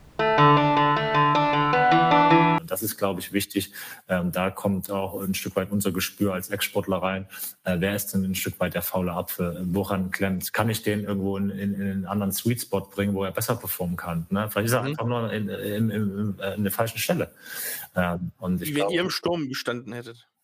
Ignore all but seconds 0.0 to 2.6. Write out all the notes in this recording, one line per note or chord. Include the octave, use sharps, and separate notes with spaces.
A3
D3
D4
D3
A3
D3
D4
D3
B3
E3
D4
E3